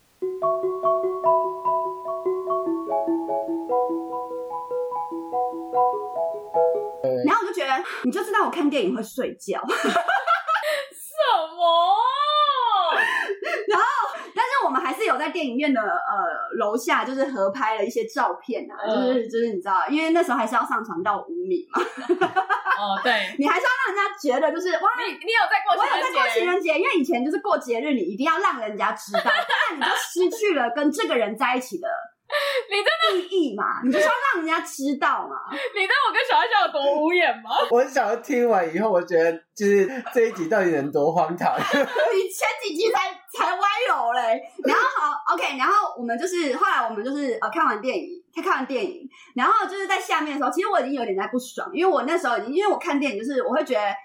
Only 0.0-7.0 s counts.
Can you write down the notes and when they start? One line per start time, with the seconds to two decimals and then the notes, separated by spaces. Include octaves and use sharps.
0.22 F#4
0.42 E5 C#6
0.63 F#4
0.83 E5 C#6
1.03 F#4
1.24 E5 B5
1.44 F#4
1.65 E5 B5
1.85 F#4
2.05 E5 C#6
2.26 F#4
2.47 E5 C#6
2.66 E4
2.87 G#4 C#5 E5 G#5
3.08 E4
3.28 G#4 C#5 E5 G#5
3.48 E4
3.69 B4 F#5 B5
3.90 E4
4.10 B4 F#5 B5
4.31 B4
4.50 G#5 B5
4.71 B4
4.91 G#5 B5
5.12 E4
5.32 B4 F#5 B5
5.53 E4
5.73 B4 F#5 B5
5.93 G#4
6.14 B4 E5 G#5
6.34 G#4
6.54 B4 E5 G#5
6.75 G#4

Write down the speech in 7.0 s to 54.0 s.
然后我就觉得，你就知道我看电影会睡觉。什么？然后，但是我们还是有在电影院的呃楼下，就是合拍了一些照片啊，嗯、就是就是你知道，因为那时候还是要上传到五米嘛。哦，对， 你还是要让人家觉得就是哇，你你有在过，我有在过情人节，因为以前就是过节日，你一定要让人家知道， 不然你就失去了跟这个人在一起的。你真的意义嘛？你就是要让人家知道嘛？你知道我跟小艾笑有多无眼吗？我想要听完以后，我觉得就是这一集到底能多荒唐？你前几集才才歪楼嘞。然后好，OK，然后我们就是后来我们就是呃看完电影，他看完电影，然后就是在下面的时候，其实我已经有点在不爽，因为我那时候已经因为我看电影就是我会觉得。